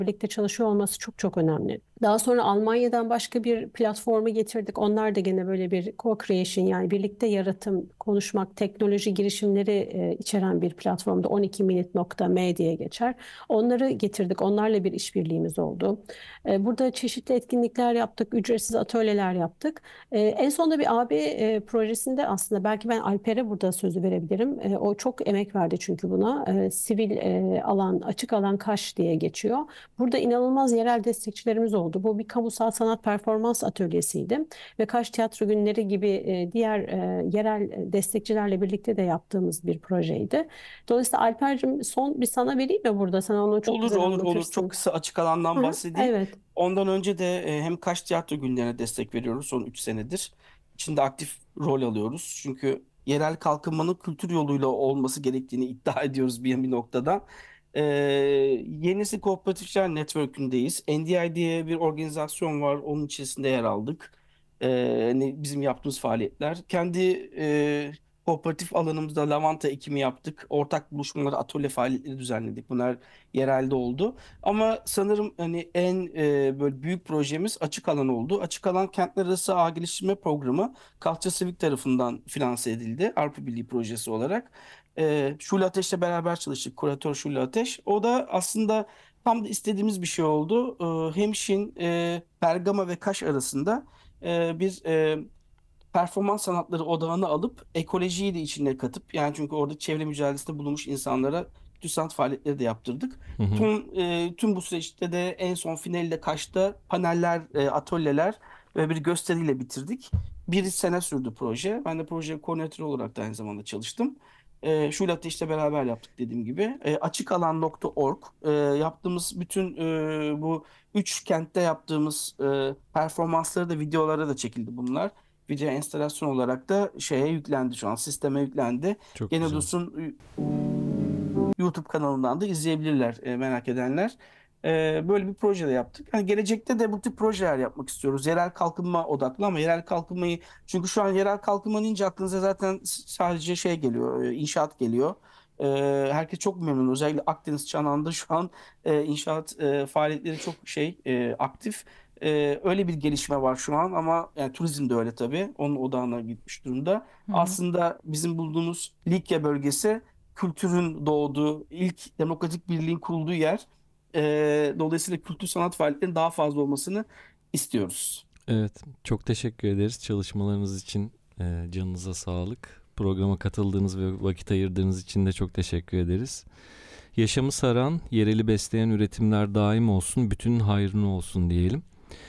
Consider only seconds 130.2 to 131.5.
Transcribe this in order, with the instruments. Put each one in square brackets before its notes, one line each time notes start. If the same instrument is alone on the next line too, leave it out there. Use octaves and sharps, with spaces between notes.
[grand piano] D3 F#3 A#3
G2 D#3 G#3 C#4
G3 C4 E4 G4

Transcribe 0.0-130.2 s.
birlikte çalışıyor olması çok çok önemli. Daha sonra Almanya'dan başka bir platformu getirdik. Onlar da gene böyle bir co-creation yani birlikte yaratım, konuşmak, teknoloji girişimleri e, içeren bir platformda 12minute.me diye geçer. Onları getirdik. Onlarla bir işbirliğimiz oldu. E, burada çeşitli etkinlikler yaptık, ücretsiz atölyeler yaptık. E, en sonunda bir AB e, projesinde aslında belki ben Alper'e burada sözü verebilirim. E, o çok emek verdi çünkü buna. E, sivil e, alan, açık alan Kaş diye geçiyor. Burada inanılmaz yerel destekçilerimiz oldu. Bu bir kamusal sanat performans atölyesiydi ve Kaş Tiyatro Günleri gibi e, diğer e, yerel destekçilerle birlikte de yaptığımız bir projeydi. Dolayısıyla Alper'cim son bir sana vereyim mi burada? Sen onu çok Olur olur olur. Çok kısa açık alandan Hı hı, bahsedeyim. Evet. Ondan önce de e, hem Kaş Tiyatro Günlerine destek veriyoruz son 3 senedir. İçinde aktif rol alıyoruz. Çünkü yerel kalkınmanın kültür yoluyla olması gerektiğini iddia ediyoruz bir, bir noktada. Ee, Yenisi Kooperatifler Network'ündeyiz. NDI diye bir organizasyon var. Onun içerisinde yer aldık. Ee, bizim yaptığımız faaliyetler. Kendi e, kooperatif alanımızda lavanta ekimi yaptık. Ortak buluşmalar, atölye faaliyetleri düzenledik. Bunlar yerelde oldu. Ama sanırım hani en e, böyle büyük projemiz açık alan oldu. Açık alan kentler arası ağ geliştirme programı Kalça Sivik tarafından finanse edildi. Avrupa Birliği projesi olarak. E, Şule Ateş'le beraber çalıştık. Kuratör Şule Ateş. O da aslında tam da istediğimiz bir şey oldu. E, Hemşin, e, Bergama ve Kaş arasında e, bir e, performans sanatları odağını alıp ekolojiyi de içine katıp yani çünkü orada çevre mücadelesinde bulunmuş insanlara kültür sanat faaliyetleri de yaptırdık. Hı hı. Tüm, e, tüm bu süreçte de en son finalde Kaş'ta paneller, e, atölyeler ve bir gösteriyle bitirdik. Bir sene sürdü proje. Ben de proje koordinatörü olarak da aynı zamanda çalıştım. E, Şule Ateş'le beraber yaptık dediğim gibi. E, açıkalan.org e, yaptığımız bütün e, bu üç kentte yaptığımız e, performansları da videolara da çekildi bunlar. Video enstalasyon olarak da şeye yüklendi şu an sisteme yüklendi. Güzel. Dost'un